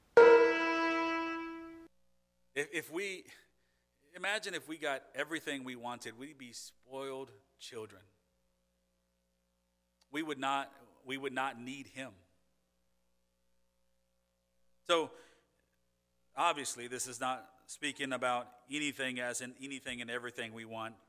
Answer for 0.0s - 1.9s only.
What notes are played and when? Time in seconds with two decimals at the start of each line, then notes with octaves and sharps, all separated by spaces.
0.17 E4 A#4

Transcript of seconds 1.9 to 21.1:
If, if we, imagine if we got everything we wanted, we'd be spoiled children. We would not, we would not need Him. So, Obviously, this is not speaking about anything as in anything and everything we want.